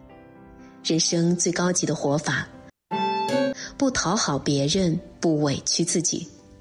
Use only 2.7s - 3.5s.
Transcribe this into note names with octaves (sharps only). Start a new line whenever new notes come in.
C3 G3 A3 A5
C#3 B3 C4 C#5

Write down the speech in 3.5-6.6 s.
不讨好别人，不委屈自己。